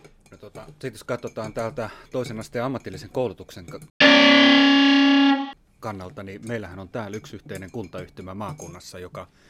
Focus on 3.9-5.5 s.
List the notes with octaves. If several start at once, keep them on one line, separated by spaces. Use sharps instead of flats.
C#4 D5